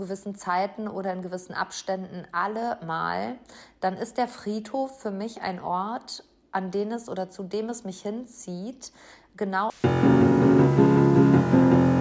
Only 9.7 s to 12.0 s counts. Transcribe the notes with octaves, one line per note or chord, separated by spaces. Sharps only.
F1
D#2 C#3 F#3
F1
D#2 C#3 F#3
C#2
C#3 F3 G#3
C#2
C#3 F3 G#3
F1
F2 C3 F3 C4
F1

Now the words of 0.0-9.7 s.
gewissen Zeiten oder in gewissen Abständen alle mal, dann ist der Friedhof für mich ein Ort, an den es oder zu dem es mich hinzieht, genau